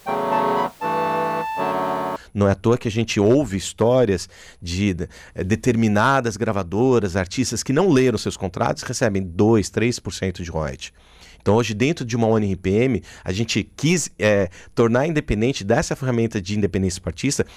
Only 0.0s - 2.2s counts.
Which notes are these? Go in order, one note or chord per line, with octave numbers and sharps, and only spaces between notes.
E2 C#3 F#3 A3 G5
A5
B5
G2 E3 A3 A5
F#2 D3 F#3 A3